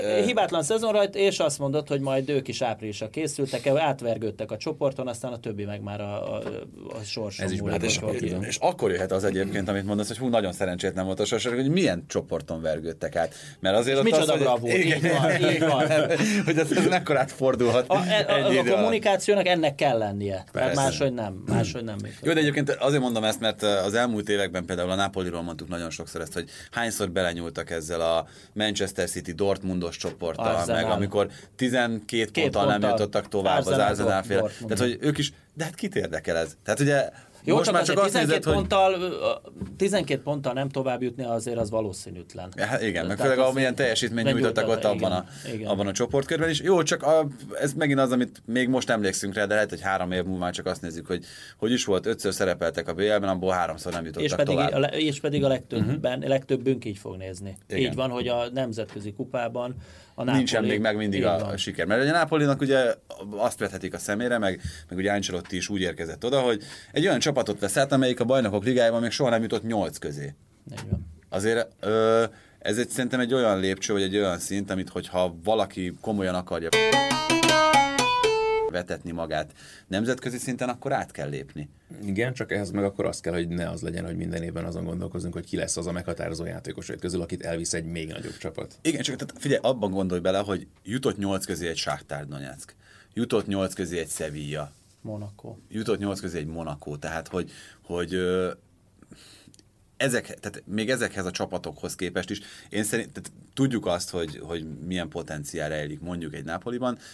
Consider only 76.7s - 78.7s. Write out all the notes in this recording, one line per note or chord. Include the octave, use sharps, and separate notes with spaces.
A3
C#4
D#4
E4
E4
D#4
C#4
B4
A4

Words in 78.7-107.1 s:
vetetni magát nemzetközi szinten, akkor át kell lépni. Igen, csak ehhez meg akkor az kell, hogy ne az legyen, hogy minden évben azon gondolkozunk, hogy ki lesz az a meghatározó játékos közül, akit elvisz egy még nagyobb csapat. Igen, csak tehát figyelj, abban gondolj bele, hogy jutott nyolc közé egy Sáktár Donetsk, jutott nyolc közé egy Sevilla, Monaco. jutott nyolc közé egy Monaco, tehát hogy, hogy ezek, tehát még ezekhez a csapatokhoz képest is, én szerint, tehát tudjuk azt, hogy, hogy milyen potenciál rejlik mondjuk egy Napoliban,